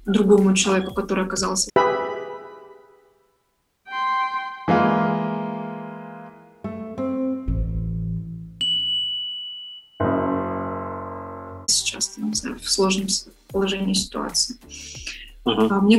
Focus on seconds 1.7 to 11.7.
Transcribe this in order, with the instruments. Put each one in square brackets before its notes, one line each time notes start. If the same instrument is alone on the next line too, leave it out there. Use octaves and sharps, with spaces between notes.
[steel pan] G4 G#4 B4 E5 B5
[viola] G5 C6
[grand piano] E3 G#3 A#3 F4
[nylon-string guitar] A3
C4
[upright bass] A1 E3
[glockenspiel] F#7
[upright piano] F#1 F#2